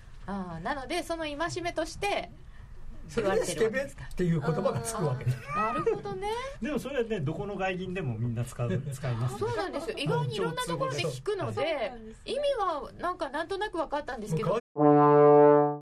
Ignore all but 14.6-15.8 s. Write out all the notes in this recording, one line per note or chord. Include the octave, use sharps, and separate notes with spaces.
D3